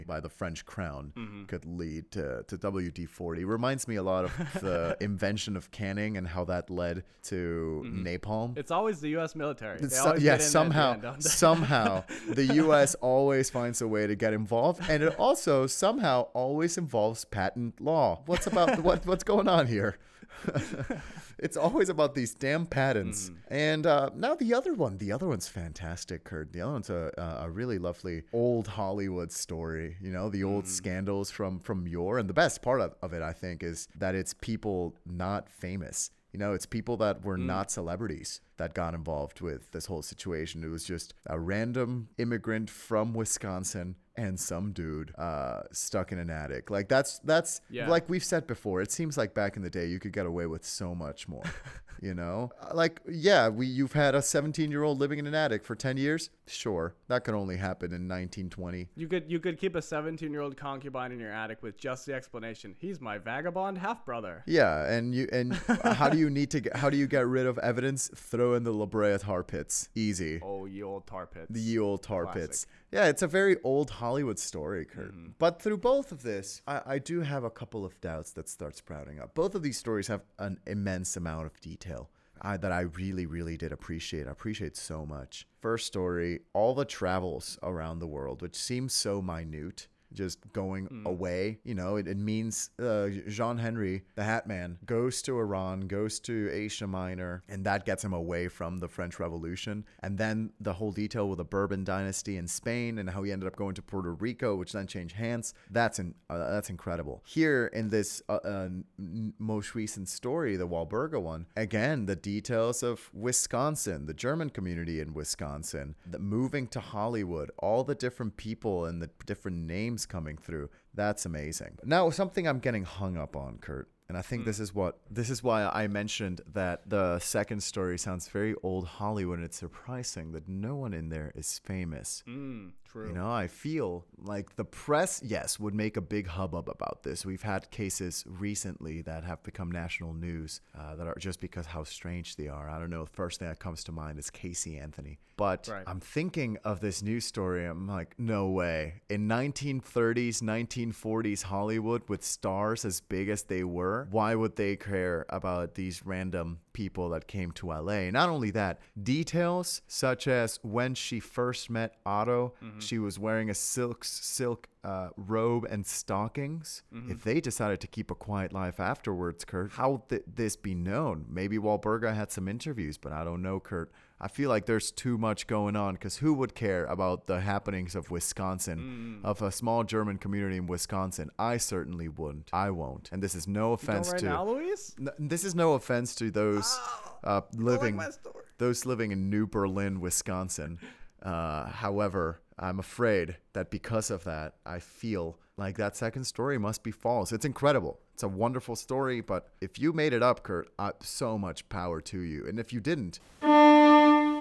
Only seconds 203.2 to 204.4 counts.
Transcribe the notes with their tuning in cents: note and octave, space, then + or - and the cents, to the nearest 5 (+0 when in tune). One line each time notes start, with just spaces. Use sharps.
D4 +25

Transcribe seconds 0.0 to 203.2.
by the French crown mm-hmm. could lead to, to WD 40. Reminds me a lot of the invention of canning and how that led to mm-hmm. napalm. it's always the U.S. military. They So- yeah, somehow, end, somehow, the U.S. always finds a way to get involved, and it also somehow always involves patent law. What's about what? What's going on here? it's always about these damn patents. Mm-hmm. And uh, now the other one, the other one's fantastic, Kurt. The other one's a, a really lovely old Hollywood story. You know, the old Mm-hmm. scandals from from yore. And the best part of, of it, I think, is that it's people not famous. You know, it's people that were Mm. not celebrities that got involved with this whole situation. It was just a random immigrant from Wisconsin and some dude uh, stuck in an attic. Like that's that's Yeah. like we've said before. It seems like back in the day you could get away with so much more. you know, Uh, like yeah, we you've had a 17 year old living in an attic for 10 years. Sure, that could only happen in 1920. You could you could keep a 17 year old concubine in your attic with just the explanation. He's my vagabond half brother. Yeah, and you and how do you need to get how do you get rid of evidence? Throw in the La Brea tar pits. Easy. Oh, ye old tar pits. The ye old tar Classic. pits. Yeah, it's a very old Hollywood story, Kurt. Mm-hmm. But through both of this, I, I do have a couple of doubts that start sprouting up. Both of these stories have an immense amount of detail. I, that I really, really did appreciate. I appreciate so much. First story, all the travels around the world, which seems so minute, just going away. You know, it, it means uh, Jean Henry, the Hat Man, goes to Iran, goes to Asia Minor, and that gets him away from the French Revolution. And then the whole detail with the Bourbon dynasty in Spain and how he ended up going to Puerto Rico, which then changed hands. That's in, uh, that's incredible. Here in this uh, uh, n- most recent story, the Walburga one, again the details of Wisconsin, the German community in Wisconsin, the moving to Hollywood, all the different people and the different names coming through. That's amazing. Now, something I'm getting hung up on, Kurt. And I think this is what this is why I mentioned that the second story sounds very old Hollywood. And it's surprising that no one in there is famous. Mm, true. You know, I feel like the press, yes, would make a big hubbub about this. We've had cases recently that have become national news uh, that are just because how strange they are. I don't know. The first thing that comes to mind is Casey Anthony. But Right. I'm thinking of this news story. I'm like, no way. In 1930s, 1940s Hollywood with stars as big as they were, why would they care about these random people that came to LA? Not only that, details such as when she first met Otto, mm-hmm. she was wearing a silk silk uh, robe and stockings. If they decided to keep a quiet life afterwards, Kurt, how would th- this be known? Maybe Walburga had some interviews, but I don't know, Kurt. I feel like there's too much going on because who would care about the happenings of Wisconsin, of a small German community in Wisconsin? I certainly wouldn't. I won't. And this is no offense to. now, Luis? N- this is no offense to those uh, living story. those living in New Berlin, Wisconsin. Uh, however, I'm afraid that because of that, I feel like that second story must be false. It's incredible. It's a wonderful story, but if you made it up, Kurt, uh, so much power to you. And if you didn't,